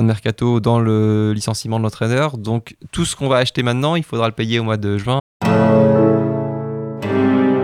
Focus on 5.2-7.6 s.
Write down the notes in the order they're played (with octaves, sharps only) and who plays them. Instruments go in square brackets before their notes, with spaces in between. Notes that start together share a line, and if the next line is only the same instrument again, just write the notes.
[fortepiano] F2 A3 [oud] A2 C#3
[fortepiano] E4 A4
[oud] G#2 [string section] C3 G3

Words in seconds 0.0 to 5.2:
de mercato, dans le licenciement de l'entraîneur. Donc, tout ce qu'on va acheter maintenant, il faudra le payer au mois de juin